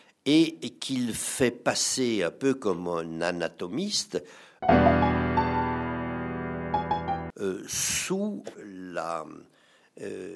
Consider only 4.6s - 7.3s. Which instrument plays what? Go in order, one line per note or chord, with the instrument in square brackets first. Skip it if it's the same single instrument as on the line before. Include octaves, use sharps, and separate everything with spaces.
[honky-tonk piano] F#5
[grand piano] E2 B2 G3 B3 D4 [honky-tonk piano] F5
[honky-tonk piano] F5
G#5
A5
G#5
G#5
G5